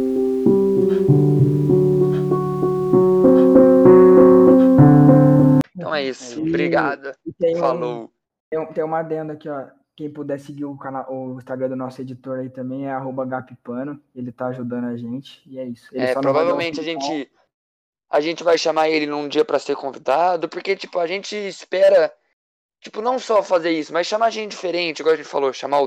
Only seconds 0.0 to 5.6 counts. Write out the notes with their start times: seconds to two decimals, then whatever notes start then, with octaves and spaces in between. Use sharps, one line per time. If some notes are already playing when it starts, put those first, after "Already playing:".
Already playing: C4 G4
0.16 G4
0.46 G3
0.77 F#3
1.08 D3
1.39 D3
1.69 F#3
2.01 F#4
2.31 F#4
2.63 F#4
2.93 F#3
3.24 C4
3.55 C4
3.85 F#3
4.17 C4
4.47 C4
4.78 D3
5.08 C4
5.39 C4